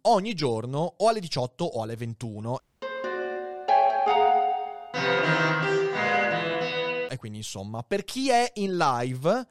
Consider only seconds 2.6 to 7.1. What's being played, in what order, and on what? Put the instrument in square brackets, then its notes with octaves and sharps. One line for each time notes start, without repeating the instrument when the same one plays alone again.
[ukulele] C5
F#4 D5
C#5 E5 G5 G#5
G5
G#4 F5 F#5 A#5
[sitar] C3 F3 B3
D#3 E3 C4
G4
A#2 G#3 B3
E3
B3